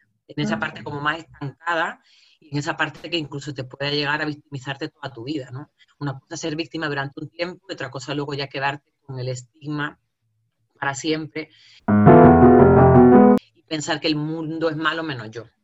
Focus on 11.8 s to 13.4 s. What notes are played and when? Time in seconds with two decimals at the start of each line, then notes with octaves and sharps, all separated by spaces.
11.88 G#2
12.06 E3 B3 F4 A4
12.24 E2
12.41 B2 B3 F4 G#4
12.59 F1
12.76 F2 C3
12.94 B2
13.12 G#3 B3